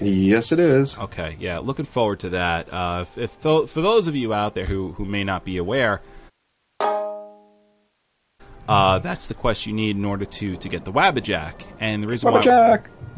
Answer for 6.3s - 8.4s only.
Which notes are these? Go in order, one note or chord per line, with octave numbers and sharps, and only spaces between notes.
G#3 D#4 G#5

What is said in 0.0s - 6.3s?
Yes, it is. Okay, yeah, looking forward to that. Uh, if, if th- for those of you out there who, who may not be aware,